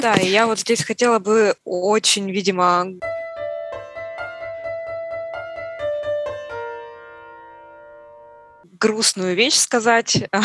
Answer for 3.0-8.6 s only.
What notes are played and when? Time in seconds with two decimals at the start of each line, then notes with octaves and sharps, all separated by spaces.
3.02 E5
3.37 D5
3.72 C5
3.95 E5
4.18 F5
4.41 E5
4.64 E5
4.87 E5
5.11 E5
5.34 F5
5.56 E5
5.79 D5
6.03 D5
6.26 C5
6.50 A#4